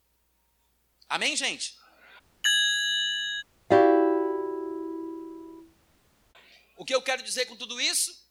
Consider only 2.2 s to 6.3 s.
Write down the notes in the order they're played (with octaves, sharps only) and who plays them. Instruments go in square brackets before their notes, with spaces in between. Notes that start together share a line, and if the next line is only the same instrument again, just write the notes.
[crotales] G#6 A6 F#7
[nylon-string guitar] E4 F#4 G4 D5 F5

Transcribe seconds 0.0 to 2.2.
Amém, gente?